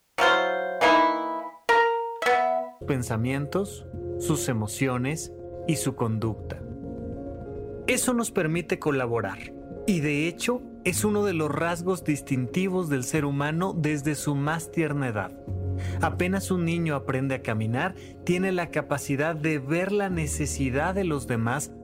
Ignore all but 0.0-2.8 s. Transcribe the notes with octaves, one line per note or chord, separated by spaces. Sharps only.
F#3 E4 F4 C5
E3 A#3 D#4 E4
A#4 A#5
B3 E5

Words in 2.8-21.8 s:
pensamientos, sus emociones y su conducta. Eso nos permite colaborar y de hecho es uno de los rasgos distintivos del ser humano desde su más tierna edad. Apenas un niño aprende a caminar, tiene la capacidad de ver la necesidad de los demás